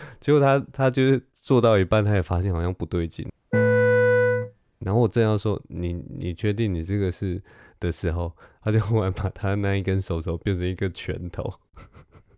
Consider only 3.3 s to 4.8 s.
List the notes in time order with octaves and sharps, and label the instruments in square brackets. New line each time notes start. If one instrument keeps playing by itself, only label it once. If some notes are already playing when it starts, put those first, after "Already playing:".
[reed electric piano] A2 [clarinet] B4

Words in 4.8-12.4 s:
然后我正要说：“你你确定你这个是的时候，他就忽然把他那一根手指头变成一个拳头，